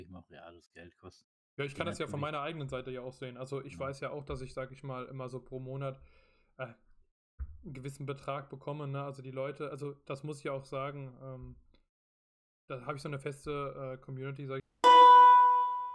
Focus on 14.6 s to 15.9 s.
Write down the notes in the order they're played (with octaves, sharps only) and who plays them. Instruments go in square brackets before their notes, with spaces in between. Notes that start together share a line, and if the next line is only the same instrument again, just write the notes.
[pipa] B4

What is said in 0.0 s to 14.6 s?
ich mal, auch reales Geld kosten. Ja, ich kann das ja von meiner eigenen Seite ja auch sehen. Also ich ja. weiß ja auch, dass ich, sage ich mal, immer so pro Monat äh, einen gewissen Betrag bekomme. Ne? Also die Leute, also das muss ich auch sagen, ähm, da habe ich so eine feste äh, Community, sage